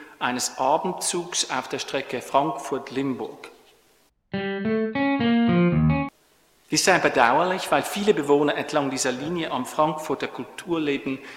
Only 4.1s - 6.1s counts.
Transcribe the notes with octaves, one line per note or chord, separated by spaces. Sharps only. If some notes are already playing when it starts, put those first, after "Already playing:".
G3
A3
C#4
A#3
F3
D#2
C#4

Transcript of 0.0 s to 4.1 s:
eines Abendzugs auf der Strecke Frankfurt-Limburg.